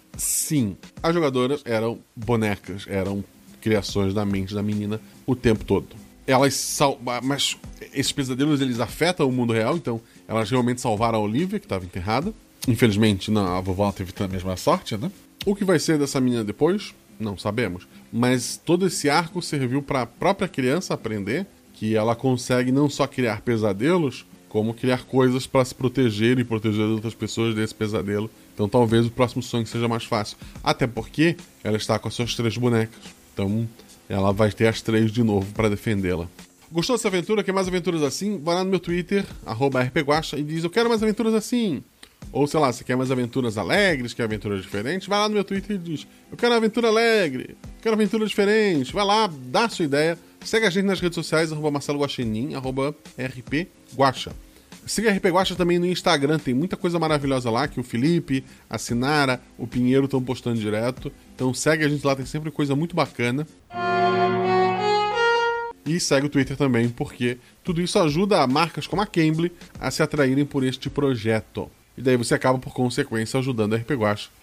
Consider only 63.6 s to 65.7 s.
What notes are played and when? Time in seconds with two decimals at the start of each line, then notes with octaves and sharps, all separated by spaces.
63.74 A#2 F#3 F4
64.44 F#4
64.79 G#4
65.13 A#4